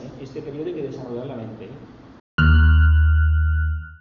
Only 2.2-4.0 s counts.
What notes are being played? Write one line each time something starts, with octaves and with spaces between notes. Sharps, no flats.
D#2 F6 F#6